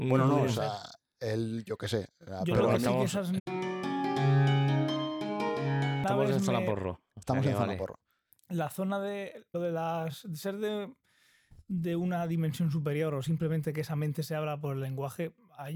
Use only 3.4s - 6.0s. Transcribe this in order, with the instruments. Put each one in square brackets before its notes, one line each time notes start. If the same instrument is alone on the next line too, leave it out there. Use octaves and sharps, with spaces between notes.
[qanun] F#3
D5
C#4
G4
C#3
F#5
D#4
C6
G#3
A#4
C#3
F#5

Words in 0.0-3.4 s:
No Bueno, no, podría o sea, él, yo qué sé. Yo pero que sí que estamos,